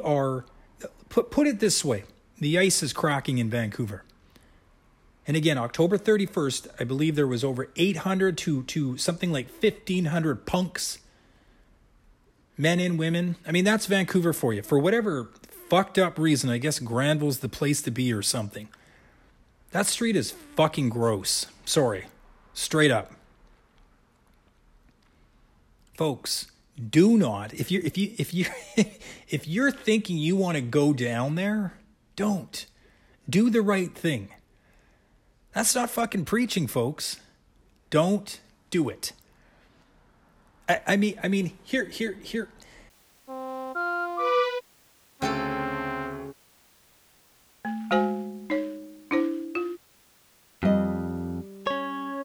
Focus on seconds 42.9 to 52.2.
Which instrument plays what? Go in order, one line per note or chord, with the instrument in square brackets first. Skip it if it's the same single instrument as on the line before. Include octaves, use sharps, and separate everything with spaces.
[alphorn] C4
[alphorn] F4 [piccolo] F6
[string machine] B4 [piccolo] D6
[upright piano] D2 G5 [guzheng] C#3 C#4 A4 [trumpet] C4
[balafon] A3
G#3 F#4 C5 G#5
D#4 C#5
D4 E4 C5
F4
[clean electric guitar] F2 [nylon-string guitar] G3 D#5
[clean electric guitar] C#4 C#5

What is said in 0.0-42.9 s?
are, put, put it this way the ice is cracking in Vancouver. And again, October 31st, I believe there was over 800 to, to something like 1,500 punks, men and women. I mean, that's Vancouver for you. For whatever fucked up reason, I guess Granville's the place to be or something. That street is fucking gross. Sorry. Straight up. Folks do not if you if you if you if you're thinking you want to go down there don't. Do the right thing. That's not fucking preaching folks. Don't do it. I, I mean i mean here here here